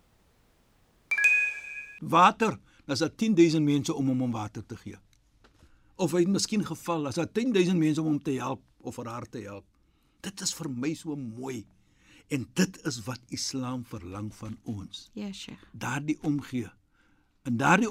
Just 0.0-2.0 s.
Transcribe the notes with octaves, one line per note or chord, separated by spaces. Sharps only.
D7
G#6
D#7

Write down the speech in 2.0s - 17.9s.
water, dan's daar 10000 mense om hom om water te gee. Of hy het miskien geval, as daar 10000 mense om hom te help of vir haar te help. Dit is vir my so mooi. En dit is wat Islam verlang van ons. Ja, Sheikh. Daardie omgee. En daardie